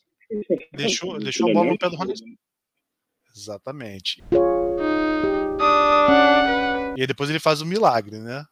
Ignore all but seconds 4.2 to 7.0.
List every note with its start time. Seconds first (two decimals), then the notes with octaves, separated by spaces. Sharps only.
4.32 F4 G#4 C#5
4.80 D#4
5.24 G4
5.61 D4 D#6
6.08 C#4 F#5
6.49 B4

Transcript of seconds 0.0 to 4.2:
deixou, deixou a bola no pé do Rony. Exatamente.